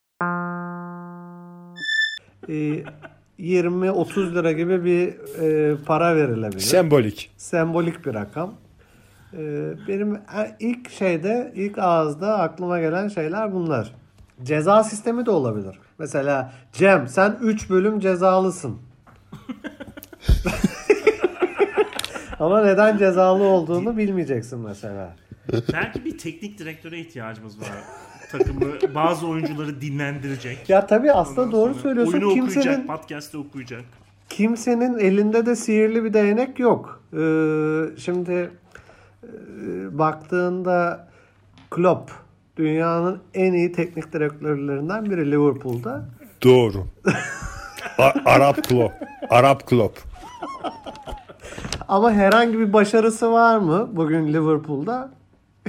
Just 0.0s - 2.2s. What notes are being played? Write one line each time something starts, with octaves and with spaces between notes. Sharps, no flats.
F3
A6